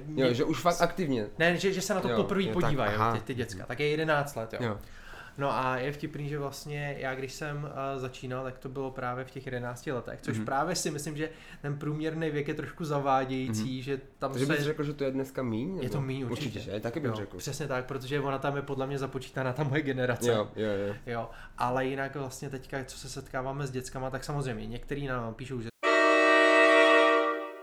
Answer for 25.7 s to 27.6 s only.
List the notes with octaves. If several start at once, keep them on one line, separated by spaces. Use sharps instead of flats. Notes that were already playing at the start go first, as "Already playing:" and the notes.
D#4 F#4 G4 A#4 D5 E5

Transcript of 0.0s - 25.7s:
Jo, že už fakt aktivně. Ne, že, že se na to poprvé podívají, ty, ty děcka. Tak je 11 let, jo. jo. No a je vtipný, že vlastně já když jsem uh, začínal, tak to bylo právě v těch 11 letech, což mm-hmm. právě si myslím, že ten průměrný věk je trošku zavádějící, mm-hmm. že tam Takže se... bys řekl, že to je dneska míň? Je to míň určitě. Určitě, že? Taky bych jo, řekl. Přesně tak, protože ona tam je podle mě započítána ta moje generace. Jo, jo, jo. jo. Ale jinak vlastně teďka, co se setkáváme s dětskama, tak samozřejmě některý nám píšou, že